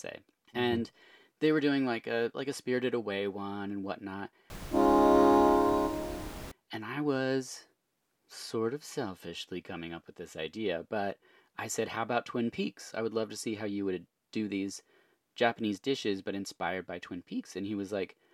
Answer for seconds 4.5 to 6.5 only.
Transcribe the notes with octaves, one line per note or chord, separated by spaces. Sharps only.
G#3 C#4 D#4 F4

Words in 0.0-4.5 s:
Mm-hmm. And they were doing like a like a Spirited Away one and whatnot.